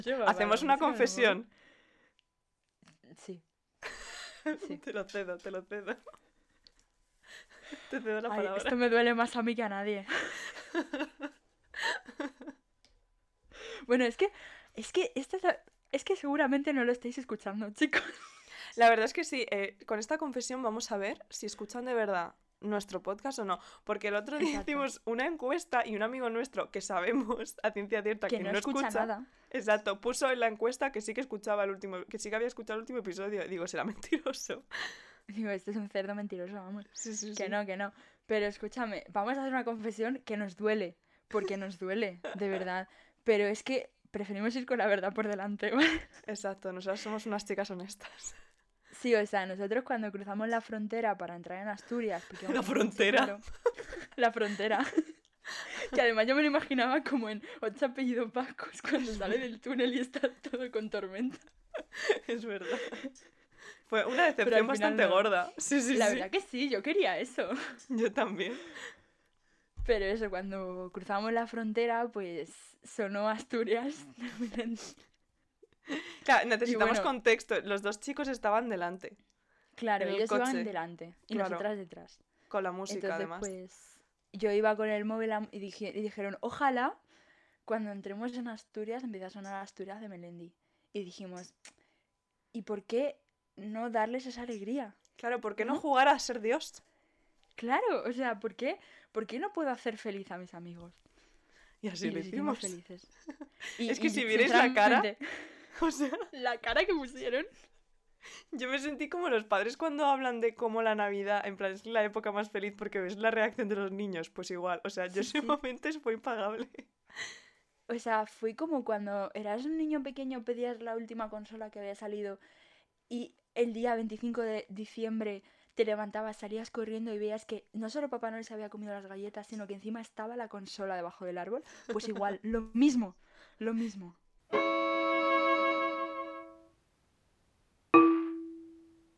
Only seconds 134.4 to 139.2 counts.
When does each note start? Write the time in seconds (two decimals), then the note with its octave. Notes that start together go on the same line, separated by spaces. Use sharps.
134.52 E4 C#5
137.94 E4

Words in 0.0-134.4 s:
hacemos una confesión. Sí. Sí. Te lo cedo, te lo cedo. Te cedo la Ay, palabra. esto me duele más a mí que a nadie. bueno, es que, es que, esta es, la- es que seguramente no lo estáis escuchando, chicos. La verdad es que sí, eh, con esta confesión vamos a ver si escuchan de verdad nuestro podcast o no. Porque el otro día Exacto. hicimos una encuesta y un amigo nuestro que sabemos a ciencia cierta que, Que no escucha nada. Exacto, puso en la encuesta que sí que escuchaba el último, que sí que había escuchado el último episodio. Digo, será mentiroso. Digo, este es un cerdo mentiroso, vamos. Sí, sí, Que sí. no, que no. Pero escúchame, vamos a hacer una confesión que nos duele. Porque nos duele, de verdad. Pero es que preferimos ir con la verdad por delante, ¿vale? Exacto, nosotras somos unas chicas honestas. Sí, o sea, nosotros cuando cruzamos la frontera para entrar en Asturias. porque ¿La frontera? claro, la frontera. que además yo me lo imaginaba como en ocho apellidos vascos cuando sale del túnel y está todo con tormenta. Es verdad. Fue una decepción bastante no. gorda. Sí, sí, la sí. verdad que sí, yo quería eso. Yo también. Pero eso, cuando cruzamos la frontera, pues sonó Asturias. Claro, necesitamos bueno. contexto. Los dos chicos estaban delante, Claro, el ellos coche. iban delante y Claro. nosotras detrás. con la música Entonces, además. pues yo iba con el móvil y, dije, y dijeron, ojalá cuando entremos en Asturias empiece a sonar Asturias de Melendi. Y dijimos, ¿y por qué no darles esa alegría? Claro, ¿por qué no ¿no? jugar a ser Dios? Claro, o sea, ¿por qué, ¿por qué no puedo hacer feliz a mis amigos? Y así y lo hicimos hicimos. felices. Y- Es que si vierais la cara- O sea, la cara que pusieron. yo me sentí como los padres cuando hablan de cómo la Navidad, en plan, es la época más feliz porque ves la reacción de los niños. Pues igual, o sea, yo ese momento fue impagable. O sea, fui como cuando eras un niño pequeño, pedías la última consola que había salido y el día 25 de diciembre te levantabas, salías corriendo y veías que no solo Papá Noel se había comido las galletas, sino que encima estaba la consola debajo del árbol. Pues igual, lo mismo, lo mismo.